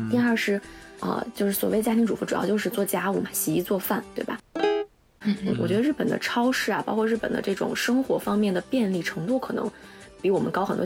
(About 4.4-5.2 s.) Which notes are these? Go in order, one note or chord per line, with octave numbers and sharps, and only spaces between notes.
E4 G4 G#4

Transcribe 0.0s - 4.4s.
第二是。啊，就是所谓家庭主妇，主要就是做家务嘛，洗衣做饭，对吧？